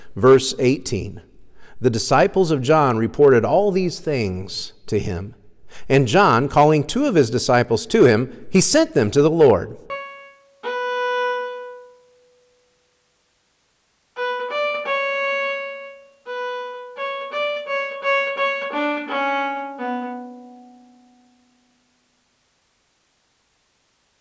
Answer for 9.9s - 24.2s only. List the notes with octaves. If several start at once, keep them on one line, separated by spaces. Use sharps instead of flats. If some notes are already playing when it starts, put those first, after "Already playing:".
Already playing: C#5
B4
B4
D5
C#5
B4
C#5
D5
C#5
C#5
C#5
D4
C#4
B3